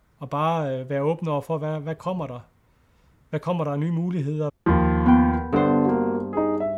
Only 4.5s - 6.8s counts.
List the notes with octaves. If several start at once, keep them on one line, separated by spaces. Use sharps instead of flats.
D#2 F3
B3 G5
G2 D3 B3 D4 C5
A#3 F#4
D#4 G#4
E5